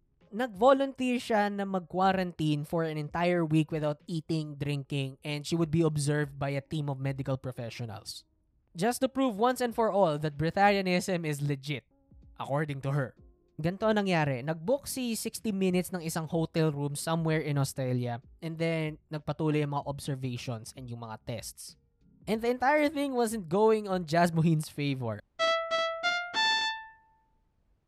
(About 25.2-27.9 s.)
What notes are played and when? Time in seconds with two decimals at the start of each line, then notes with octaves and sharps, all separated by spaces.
25.40 E5
25.71 E5
26.04 F5
26.35 A5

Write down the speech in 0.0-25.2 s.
nag-volunteer siya na mag-quarantine for an entire week without eating, drinking, and she would be observed by a team of medical professionals. Just to prove once and for all that breatharianism is legit, according to her. Ganto nangyari. Nag-book si 60 minutes ng isang hotel room somewhere in Australia and then nagpatuloy yung mga observations and yung mga tests. And the entire thing wasn't going on Jazz Mohin's favor.